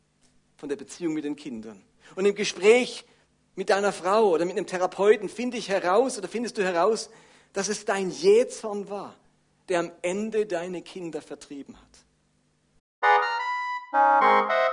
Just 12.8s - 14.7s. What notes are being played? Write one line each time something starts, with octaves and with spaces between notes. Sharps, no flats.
G#4 B4 D5 F#5 A#5 C6
A#5 F6
B5
C#4 D#4
G#3 C4 A#4 C6 C#6
C5 D#5 E5 F#5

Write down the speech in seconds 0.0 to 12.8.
von der Beziehung mit den Kindern. Und im Gespräch mit deiner Frau oder mit einem Therapeuten finde ich heraus oder findest du heraus, dass es dein Jähzorn war, der am Ende deine Kinder vertrieben hat.